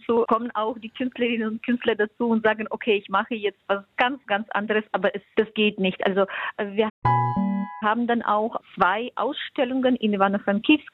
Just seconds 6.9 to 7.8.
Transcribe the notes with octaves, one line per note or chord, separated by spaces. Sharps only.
B2 G#5 B5
G3 A#3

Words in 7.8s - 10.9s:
haben dann auch zwei Ausstellungen in Ivano-Frankivsk